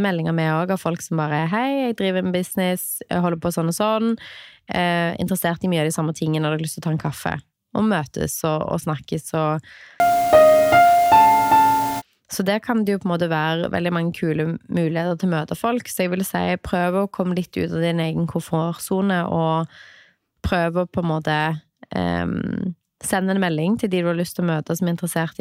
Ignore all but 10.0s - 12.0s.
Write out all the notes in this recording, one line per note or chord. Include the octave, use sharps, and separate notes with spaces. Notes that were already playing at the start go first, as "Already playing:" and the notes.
Already playing: F5
D#5
F5
A5
A5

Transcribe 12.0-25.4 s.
så der kan det jo på en måte være veldig mange kule muligheter til å møte folk. Så jeg vil si prøv å komme litt ut av din egen komfortsone og prøve å på en måte um, Send en melding til de du har lyst til å møte som er interessert